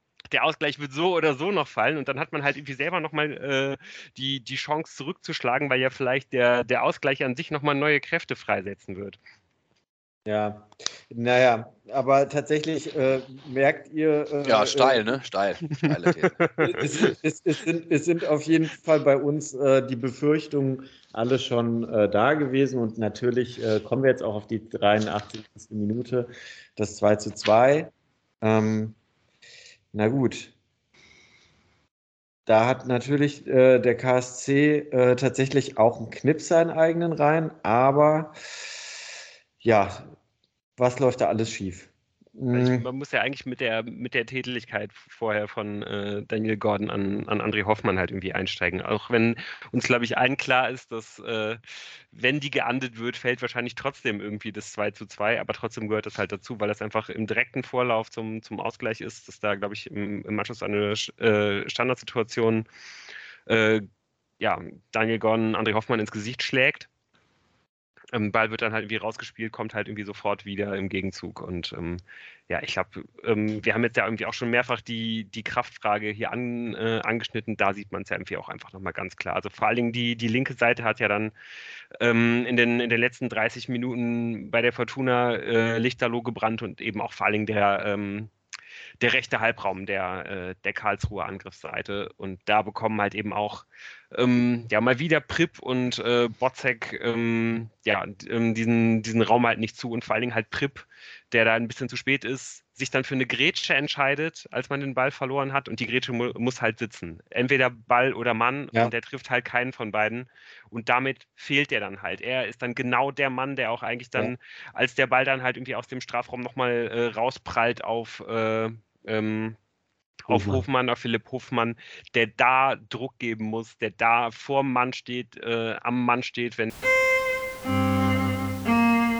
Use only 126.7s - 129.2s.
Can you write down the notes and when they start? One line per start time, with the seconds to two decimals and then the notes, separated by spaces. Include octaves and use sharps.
126.83 C5
127.63 G2 C4
128.65 A#3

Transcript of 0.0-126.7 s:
der Ausgleich wird so oder so noch fallen und dann hat man halt irgendwie selber nochmal äh, die, die Chance zurückzuschlagen, weil ja vielleicht der, der Ausgleich an sich nochmal neue Kräfte freisetzen wird. Ja, naja, aber tatsächlich äh, merkt ihr. Äh, ja, steil, ne? Steil. Steile es, es, es, sind, es sind auf jeden Fall bei uns äh, die Befürchtungen alle schon äh, da gewesen und natürlich äh, kommen wir jetzt auch auf die 83. Minute, das 2 zu 2. Ähm, na gut. Da hat natürlich äh, der KSC äh, tatsächlich auch einen Knips seinen eigenen rein, aber ja, was läuft da alles schief? Also man muss ja eigentlich mit der, mit der Tätigkeit vorher von äh, Daniel Gordon an, an André Hoffmann halt irgendwie einsteigen. Auch wenn uns, glaube ich, allen klar ist, dass äh, wenn die geahndet wird, fällt wahrscheinlich trotzdem irgendwie das 2 zu 2, aber trotzdem gehört das halt dazu, weil das einfach im direkten Vorlauf zum, zum Ausgleich ist, dass da, glaube ich, im, im Anschluss an eine äh, Standardsituation äh, ja, Daniel Gordon André Hoffmann ins Gesicht schlägt ähm, Ball wird dann halt irgendwie rausgespielt, kommt halt irgendwie sofort wieder im Gegenzug. Und ähm, ja, ich glaube, ähm, wir haben jetzt ja irgendwie auch schon mehrfach die, die Kraftfrage hier an, äh, angeschnitten. Da sieht man es ja irgendwie auch einfach nochmal ganz klar. Also vor allen Dingen die, die linke Seite hat ja dann ähm, in, den, in den letzten 30 Minuten bei der Fortuna äh, Lichterloh gebrannt und eben auch vor allen Dingen der, ähm, der rechte Halbraum der, äh, der Karlsruher Angriffsseite. Und da bekommen halt eben auch ähm, ja mal wieder Prip und äh, Botzek ähm, ja, ähm, diesen, diesen Raum halt nicht zu und vor allen Dingen halt Prip, der da ein bisschen zu spät ist, sich dann für eine Grätsche entscheidet, als man den Ball verloren hat und die Grätsche mu muss halt sitzen. Entweder Ball oder Mann ja. und der trifft halt keinen von beiden und damit fehlt er dann halt. Er ist dann genau der Mann, der auch eigentlich dann, ja. als der Ball dann halt irgendwie aus dem Strafraum nochmal äh, rausprallt auf äh, ähm, auf Hofmann, auf Philipp Hofmann, der da Druck geben muss, der da vorm Mann steht, äh, am Mann steht, wenn